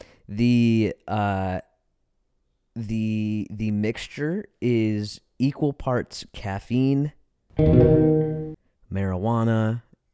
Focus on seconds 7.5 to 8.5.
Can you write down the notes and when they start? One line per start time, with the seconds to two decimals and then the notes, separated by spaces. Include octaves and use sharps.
7.59 D#3
7.66 E2
7.73 B2
7.80 D#3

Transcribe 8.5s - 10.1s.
marijuana,